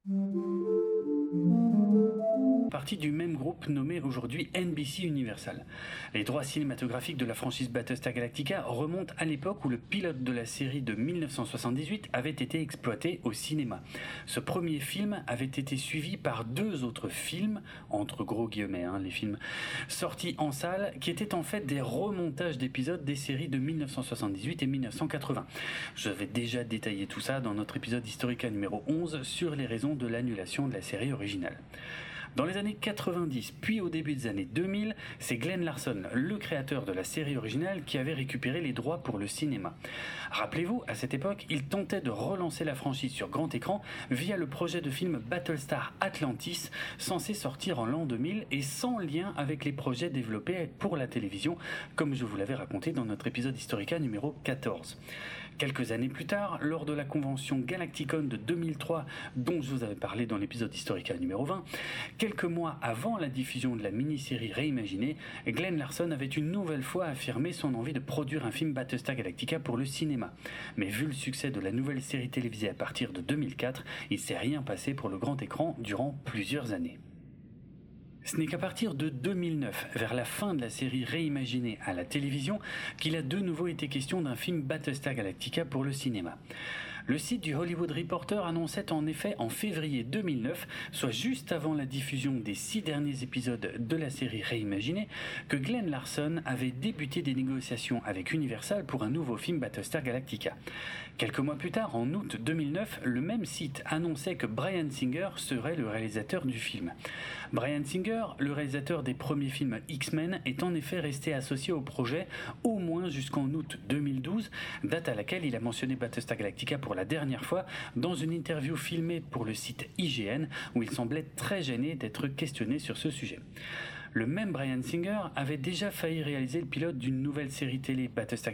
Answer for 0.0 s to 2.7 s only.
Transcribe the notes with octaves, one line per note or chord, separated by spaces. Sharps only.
G3
F4
A4
D4
F3
A#3
G#3
A4
E5
C4
A#3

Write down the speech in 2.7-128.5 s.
partie du même groupe nommé aujourd'hui NBC Universal. Les droits cinématographiques de la franchise Battlestar Galactica remontent à l'époque où le pilote de la série de 1978 avait été exploité au cinéma. Ce premier film avait été suivi par deux autres films, entre gros guillemets, hein, les films, sortis en salle qui étaient en fait des remontages d'épisodes des séries de 1978 et 1980. Je vais déjà détailler tout ça dans notre épisode Historica numéro 11 sur les raisons de l'annulation de la série originale. Dans les années 90, puis au début des années 2000, c'est Glenn Larson, le créateur de la série originale, qui avait récupéré les droits pour le cinéma. Rappelez-vous, à cette époque, il tentait de relancer la franchise sur grand écran via le projet de film Battlestar Atlantis, censé sortir en l'an 2000 et sans lien avec les projets développés pour la télévision, comme je vous l'avais raconté dans notre épisode Historica numéro 14. Quelques années plus tard, lors de la convention Galacticon de 2003, dont je vous avais parlé dans l'épisode Historica numéro 20, quelques mois avant la diffusion de la mini-série réimaginée, Glenn Larson avait une nouvelle fois affirmé son envie de produire un film Battlestar Galactica pour le cinéma. Mais vu le succès de la nouvelle série télévisée à partir de 2004, il s'est rien passé pour le grand écran durant plusieurs années. Ce n'est qu'à partir de 2009, vers la fin de la série réimaginée à la télévision, qu'il a de nouveau été question d'un film Battlestar Galactica pour le cinéma. Le site du Hollywood Reporter annonçait en effet en février 2009, soit juste avant la diffusion des six derniers épisodes de la série réimaginée, que Glenn Larson avait débuté des négociations avec Universal pour un nouveau film Battlestar Galactica. Quelques mois plus tard, en août 2009, le même site annonçait que Brian Singer serait le réalisateur du film. Brian Singer, le réalisateur des premiers films X-Men, est en effet resté associé au projet au moins jusqu'en août 2012, date à laquelle il a mentionné Battlestar Galactica la dernière fois dans une interview filmée pour le site IGN où il semblait très gêné d'être questionné sur ce sujet. Le même Brian Singer avait déjà failli réaliser le pilote d'une nouvelle série télé Battlestar